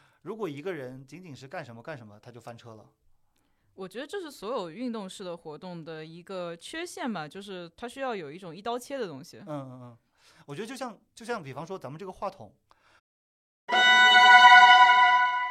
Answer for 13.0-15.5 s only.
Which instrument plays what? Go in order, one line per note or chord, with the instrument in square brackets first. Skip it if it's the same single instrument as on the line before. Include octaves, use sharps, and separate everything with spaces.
[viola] F#5 B5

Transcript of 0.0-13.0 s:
如果一个人仅仅是干什么干什么，他就翻车了。我觉得这是所有运动式的活动的一个缺陷吧，就是它需要有一种一刀切的东西。嗯嗯嗯，我觉得就像就像比方说咱们这个话筒，